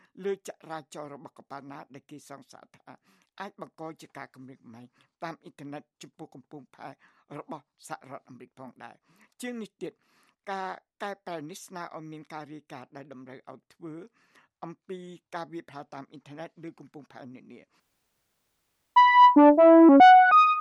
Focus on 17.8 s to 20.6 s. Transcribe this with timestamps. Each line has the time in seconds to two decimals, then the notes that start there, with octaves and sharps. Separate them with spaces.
18.96 B5
19.36 D4
19.57 E4
19.89 C#4
20.00 F#5
20.31 D#6